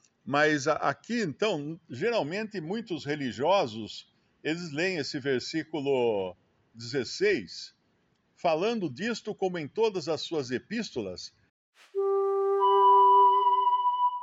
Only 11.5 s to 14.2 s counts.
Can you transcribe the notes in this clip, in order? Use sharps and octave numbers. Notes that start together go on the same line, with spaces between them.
G4
B5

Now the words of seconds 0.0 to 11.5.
Mas aqui, então, geralmente muitos religiosos, eles leem esse versículo 16, falando disto como em todas as suas epístolas,